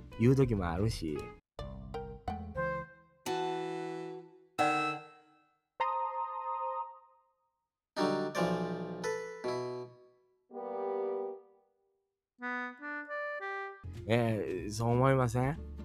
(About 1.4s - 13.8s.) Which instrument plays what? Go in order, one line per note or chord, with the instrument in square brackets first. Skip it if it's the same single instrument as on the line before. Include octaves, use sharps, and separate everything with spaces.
[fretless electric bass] G1 C2 [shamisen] D5
[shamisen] A#4 G5
[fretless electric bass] E2 G#3 A3 [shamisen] F#5 G5
[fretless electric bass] C#2 E3 [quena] C5
[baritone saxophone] E3 [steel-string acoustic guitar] F#4 A5
[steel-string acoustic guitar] D3 [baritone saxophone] D#3 [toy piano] D5 F#5 G5 [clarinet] E6
[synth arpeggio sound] C5 A5 A#5 C6 D#6
[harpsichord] D3 F#3 G3 D4 D#4
B1 E3 F3 C5 D5
A4 B4
B2 E4
[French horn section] G3 A#3 B3 G4
[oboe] B3
D4
D5
G4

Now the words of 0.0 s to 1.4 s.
言う時もあるし、